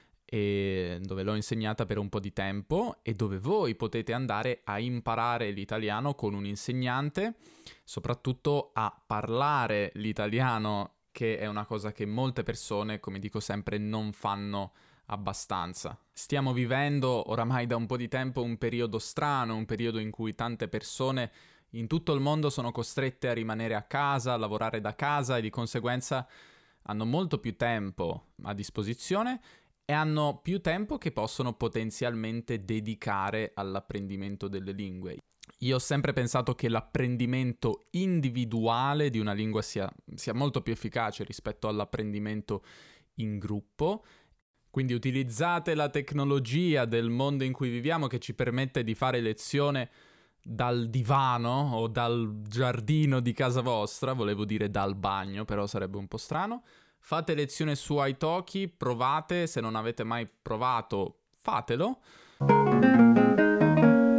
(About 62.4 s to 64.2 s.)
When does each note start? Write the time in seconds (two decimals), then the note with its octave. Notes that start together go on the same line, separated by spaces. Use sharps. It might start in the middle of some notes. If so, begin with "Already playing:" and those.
Already playing: C#2
62.49 G#3 A#4
62.66 F#4
62.72 A#2
62.83 C4
62.94 A#2
62.99 A#3
63.16 G#3 C4
63.38 G#3 D#4
63.61 D#2 D#4
63.77 D#4
63.82 A#3 C#4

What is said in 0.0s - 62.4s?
dove l'ho insegnata per un po' di tempo e dove voi potete andare a imparare l'italiano con un insegnante, soprattutto a parlare l'italiano, che è una cosa che molte persone, come dico sempre, non fanno abbastanza. Stiamo vivendo oramai da un po' di tempo un periodo strano, un periodo in cui tante persone in tutto il mondo sono costrette a rimanere a casa, a lavorare da casa e di conseguenza hanno molto più tempo a disposizione e hanno più tempo che possono potenzialmente dedicare all'apprendimento delle lingue. Io ho sempre pensato che l'apprendimento individuale di una lingua sia, sia molto più efficace rispetto all'apprendimento in gruppo. Quindi utilizzate la tecnologia del mondo in cui viviamo che ci permette di fare lezione dal divano o dal giardino di casa vostra, volevo dire dal bagno, però sarebbe un po' strano Fate lezione su Italki, provate, se non avete mai provato, fatelo.